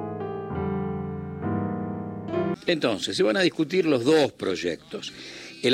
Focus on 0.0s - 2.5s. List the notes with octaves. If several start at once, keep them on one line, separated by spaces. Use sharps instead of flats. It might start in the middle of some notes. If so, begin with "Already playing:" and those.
Already playing: G#2 E3 A3 G#4
G4
F2 D3 G3
G#2 E3 G3 A#3
E4
E3 G3 F4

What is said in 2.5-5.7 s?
Entonces, se van a discutir los dos proyectos. El